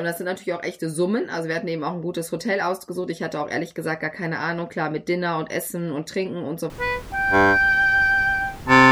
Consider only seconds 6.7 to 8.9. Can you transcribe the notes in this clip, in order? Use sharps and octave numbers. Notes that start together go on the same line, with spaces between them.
B4
G5
G2
C3 A5